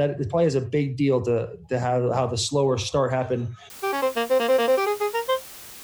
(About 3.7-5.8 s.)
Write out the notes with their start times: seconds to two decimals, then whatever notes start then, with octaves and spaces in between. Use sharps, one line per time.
3.83 G4
3.92 C#4
4.02 C4
4.16 A#3
4.30 C4
4.40 A#3
4.48 C4
4.58 A#3
4.67 C4
4.77 G4
4.86 G#4
5.01 G#4
5.14 A#4
5.28 C5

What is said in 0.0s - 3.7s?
that probably is a big deal to to have how the slower start happened